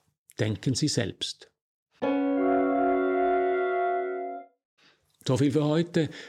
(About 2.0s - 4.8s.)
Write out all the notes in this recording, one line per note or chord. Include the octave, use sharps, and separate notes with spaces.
B3 C#4
F#4 E5 F5